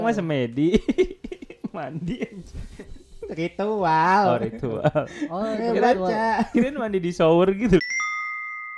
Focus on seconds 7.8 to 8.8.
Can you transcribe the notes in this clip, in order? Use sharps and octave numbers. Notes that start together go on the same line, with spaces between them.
B6
C7
D#6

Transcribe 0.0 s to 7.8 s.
mah semedi. mandi anjir. Ritual. Oh, ritual. Oh, Eh, ritual. baca. Kirain mandi di shower gitu